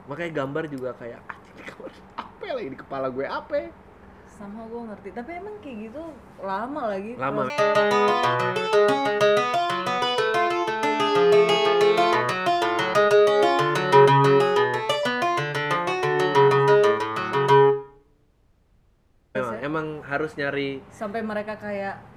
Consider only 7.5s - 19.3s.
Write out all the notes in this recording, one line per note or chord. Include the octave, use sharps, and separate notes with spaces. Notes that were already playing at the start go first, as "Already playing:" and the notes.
Already playing: D4
G#3
G#3
B3
F4
B2
F#3
A4
G#3
C#4
G#3
G#3
B3
F4
F#3
B3
B4
A3
F4
A4
A3
D4
G#4
F3
A3
G#4
F3
A3
F4
B2
F#3
F4
A2
F#3
G#3
G#3
C#4
F4
D3
F#3
C#3
C#3
F#3
G#4
B2
A3
D5
B3
F4
D3
D3
F3
F#4
D3
F#3
C#3
C#3
G#3
A2
A2
F#3
C#3
C#3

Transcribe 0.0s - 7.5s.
makanya gambar juga kayak ah ini gambar apa lagi di kepala gue? Apa ya?" Somehow gue ngerti. Tapi emang kayak gitu lama lagi lama memang.